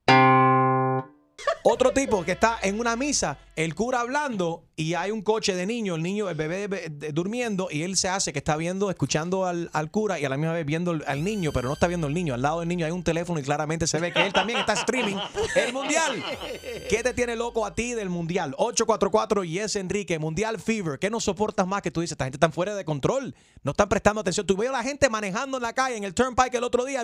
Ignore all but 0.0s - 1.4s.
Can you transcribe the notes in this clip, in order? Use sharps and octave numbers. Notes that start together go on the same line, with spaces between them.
C3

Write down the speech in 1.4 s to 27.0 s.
Otro tipo que está en una misa, el cura hablando y hay un coche de niño, el niño, el bebé de- durmiendo y él se hace que está viendo, escuchando al, al cura y a la misma vez viendo al- al niño, pero no está viendo al niño. Al lado del niño hay un teléfono y claramente se ve que él también está streaming el mundial. ¿Qué te tiene loco a ti del mundial? 844 Yes Enrique, Mundial Fever. ¿Qué no soportas más que tú dices? Esta gente está fuera de control. No están prestando atención. Tú veo a la gente manejando en la calle, en el Turnpike el otro día,